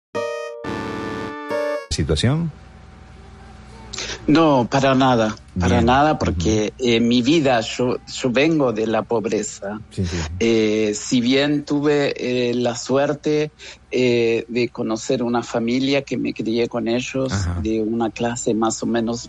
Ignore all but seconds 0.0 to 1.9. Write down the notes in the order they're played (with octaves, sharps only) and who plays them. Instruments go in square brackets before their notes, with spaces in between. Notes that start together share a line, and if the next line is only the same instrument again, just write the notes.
[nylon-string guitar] A#4 D5 [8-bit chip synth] D#5
[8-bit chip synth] C2 F#2 A2 [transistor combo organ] D4 A4
[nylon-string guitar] A#4 [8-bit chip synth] C#5 [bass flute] D5